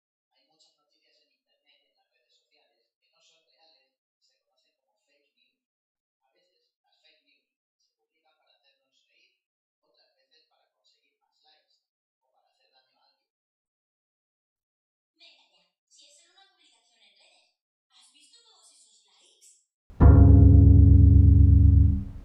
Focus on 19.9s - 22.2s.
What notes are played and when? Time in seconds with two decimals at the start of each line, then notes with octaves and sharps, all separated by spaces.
20.00 D1 C2 G2 C#3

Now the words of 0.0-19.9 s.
Hay muchas noticias en internet y en las redes sociales que no son reales y se conocen como fake news. A veces las fake news se publican para hacernos reír, otras veces para conseguir más likes o para hacer daño a alguien. Venga ya. Si es solo una publicación en redes. ¿Has visto todos esos likes?